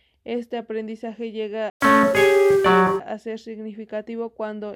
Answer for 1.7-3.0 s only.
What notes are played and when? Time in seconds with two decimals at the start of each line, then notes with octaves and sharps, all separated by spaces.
1.82 A3 C#4 C#5
2.15 G4 G#4 C#5 G#5
2.64 F#3 D5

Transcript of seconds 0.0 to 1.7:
Este aprendizaje llega